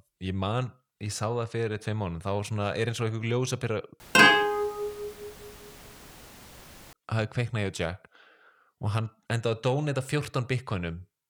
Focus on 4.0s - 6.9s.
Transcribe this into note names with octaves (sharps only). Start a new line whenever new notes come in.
G#4 C5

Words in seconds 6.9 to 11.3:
hafi kveiknað hjá Jack og hann endaði að donata 14 bitcoinum